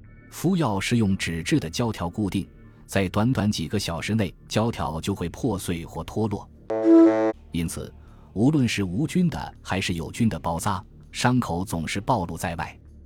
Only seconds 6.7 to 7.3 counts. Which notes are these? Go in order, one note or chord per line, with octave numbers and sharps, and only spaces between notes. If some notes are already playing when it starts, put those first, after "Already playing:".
Already playing: A2
E4
A2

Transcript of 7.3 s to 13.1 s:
因此无论是无菌的还是有菌的包扎，伤口总是暴露在外。